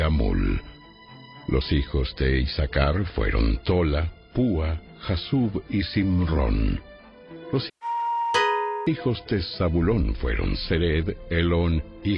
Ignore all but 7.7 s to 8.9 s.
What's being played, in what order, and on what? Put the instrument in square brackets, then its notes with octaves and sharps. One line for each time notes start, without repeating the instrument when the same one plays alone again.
[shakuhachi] A#5
[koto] G#4 B4 D#5